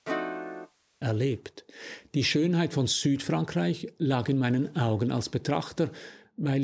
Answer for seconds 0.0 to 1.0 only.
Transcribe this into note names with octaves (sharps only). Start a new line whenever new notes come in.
F3 A3 C4 D4 D#4 F#4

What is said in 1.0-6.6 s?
erlebt. Die Schönheit von Südfrankreich lag in meinen Augen als Betrachter, weil